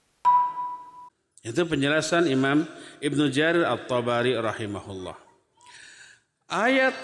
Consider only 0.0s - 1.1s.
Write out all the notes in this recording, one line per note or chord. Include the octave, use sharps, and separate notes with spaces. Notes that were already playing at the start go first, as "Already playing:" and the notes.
B5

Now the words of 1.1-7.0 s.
Itu penjelasan Imam Ibnu Jarir At-Tabari rahimahullah Ayat